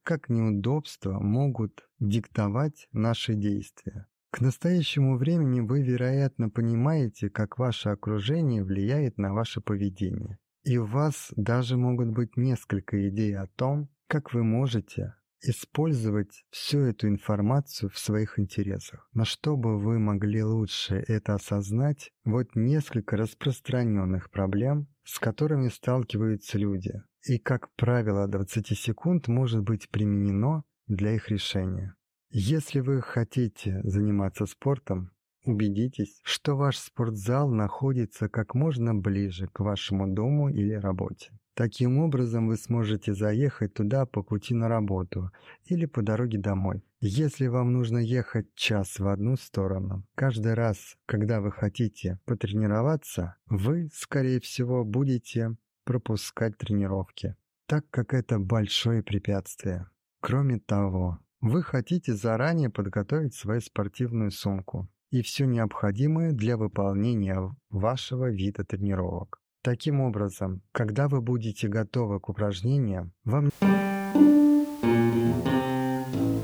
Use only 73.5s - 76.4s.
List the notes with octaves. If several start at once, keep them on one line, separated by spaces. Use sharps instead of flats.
G3
D4
A#2
A#2
E2
C3
A1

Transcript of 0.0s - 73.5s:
как неудобства могут диктовать наши действия. К настоящему времени вы, вероятно, понимаете, как ваше окружение влияет на ваше поведение. И у вас даже могут быть несколько идей о том, как вы можете использовать всю эту информацию в своих интересах. Но чтобы вы могли лучше это осознать, вот несколько распространенных проблем, с которыми сталкиваются люди, и, как правило, 20 секунд может быть применено для их решения. Если вы хотите заниматься спортом, убедитесь, что ваш спортзал находится как можно ближе к вашему дому или работе. Таким образом вы сможете заехать туда по пути на работу или по дороге домой. Если вам нужно ехать час в одну сторону, каждый раз, когда вы хотите потренироваться, вы, скорее всего, будете пропускать тренировки, так как это большое препятствие. Кроме того, вы хотите заранее подготовить свою спортивную сумку и все необходимое для выполнения вашего вида тренировок. Таким образом, когда вы будете готовы к упражнениям, вам